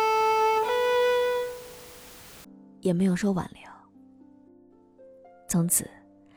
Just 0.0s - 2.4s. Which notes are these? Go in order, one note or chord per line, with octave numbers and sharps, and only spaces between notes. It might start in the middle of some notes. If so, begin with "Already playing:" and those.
Already playing: A4
B4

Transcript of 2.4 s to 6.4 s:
也没有说挽留。从此，